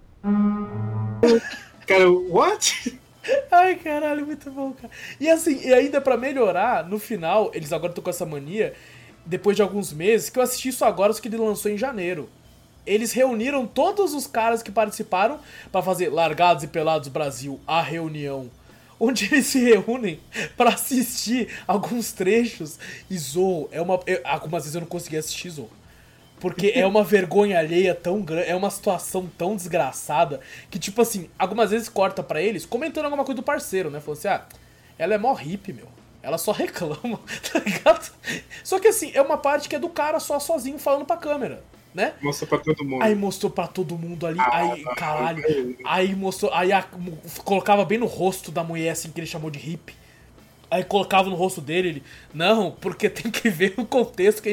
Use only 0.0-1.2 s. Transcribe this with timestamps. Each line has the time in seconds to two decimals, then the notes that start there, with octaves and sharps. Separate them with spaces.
0.24 G#3
0.67 A2